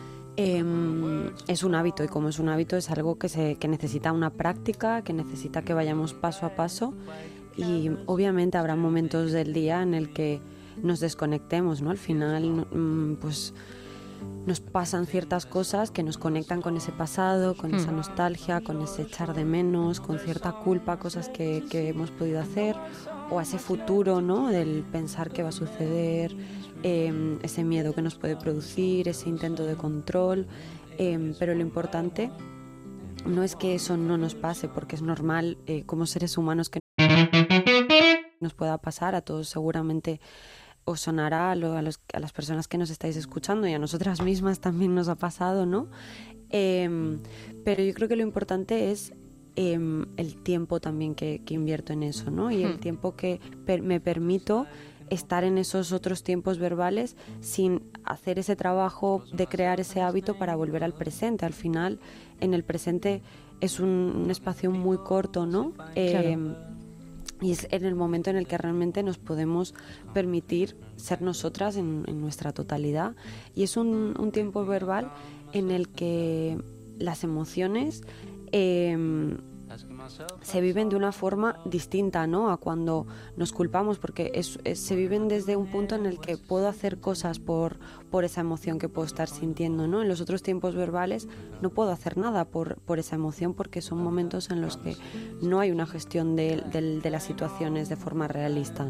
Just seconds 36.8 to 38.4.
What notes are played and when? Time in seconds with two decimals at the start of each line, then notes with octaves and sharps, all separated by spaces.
36.99 D#3
37.09 D#3
37.16 E3
37.33 E3
37.50 F#3
37.67 B3
37.90 D#4
38.01 E4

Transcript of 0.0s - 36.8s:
em, es un hábito y como es un hábito es algo que, se, que necesita una práctica, que necesita que vayamos paso a paso y obviamente habrá momentos del día en el que nos desconectemos, ¿no? Al final, mm, pues nos pasan ciertas cosas que nos conectan con ese pasado, con esa Hmm. nostalgia, con ese echar de menos, con cierta culpa, cosas que, que hemos podido hacer, o a ese futuro, ¿no? Del pensar qué va a suceder, eh, ese miedo que nos puede producir, ese intento de control. eh, pero lo importante no es que eso no nos pase, porque es normal eh, como seres humanos que